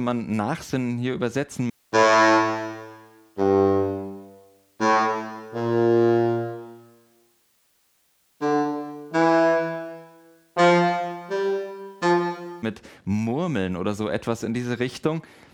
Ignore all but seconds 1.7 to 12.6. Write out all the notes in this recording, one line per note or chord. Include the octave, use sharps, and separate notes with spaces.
A2
G2
A2
A#2
D3
E3
F3
G3
F3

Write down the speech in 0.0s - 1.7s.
man Nachsinnen hier übersetzen